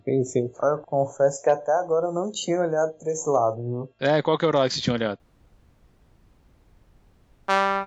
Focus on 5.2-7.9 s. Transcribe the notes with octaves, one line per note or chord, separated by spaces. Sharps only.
G3